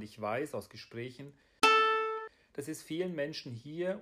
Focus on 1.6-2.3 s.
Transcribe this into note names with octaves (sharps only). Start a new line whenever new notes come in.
A4